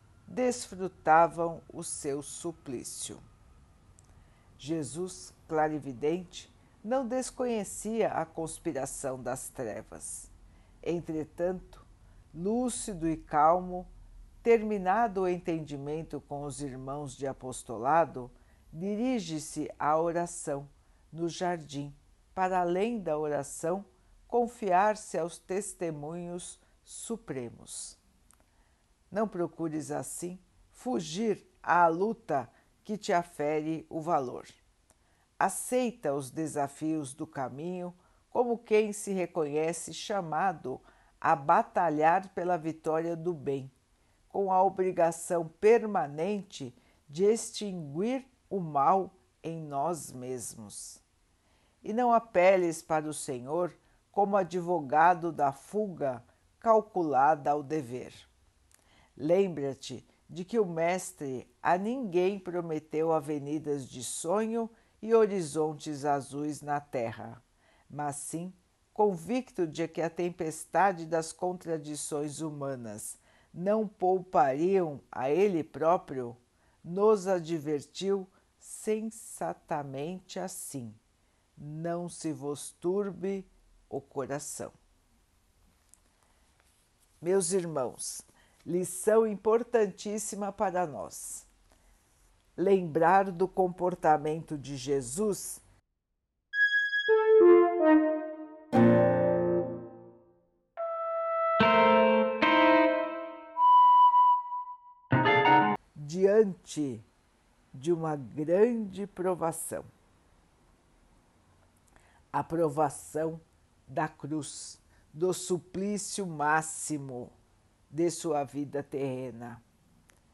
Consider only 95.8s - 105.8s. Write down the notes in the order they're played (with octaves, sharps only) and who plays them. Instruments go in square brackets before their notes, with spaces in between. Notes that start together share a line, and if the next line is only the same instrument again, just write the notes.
[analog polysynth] G#6
A4
F4
D#4
[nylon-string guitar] F2 A#2 C4 D4
[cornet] E5
[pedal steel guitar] A3 A#4 C5
[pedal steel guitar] D#4 E4 C5 [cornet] E5
[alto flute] B5
[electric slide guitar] C3 F3 D#4
G#4 A4 D5 F5
C#3 D#4 B4 D5 F#5 A#5
G#3